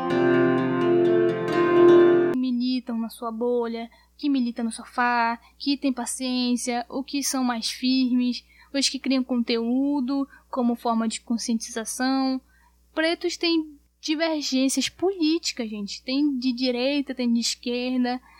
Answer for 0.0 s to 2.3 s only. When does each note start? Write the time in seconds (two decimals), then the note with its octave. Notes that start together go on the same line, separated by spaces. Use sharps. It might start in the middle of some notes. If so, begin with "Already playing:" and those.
Already playing: F3 C4
0.10 C3 D4
0.34 F3
0.58 F3
0.81 A3
1.05 A3
1.29 F3
1.48 C3 D#4 F4
1.76 A3
1.88 D4
2.00 F3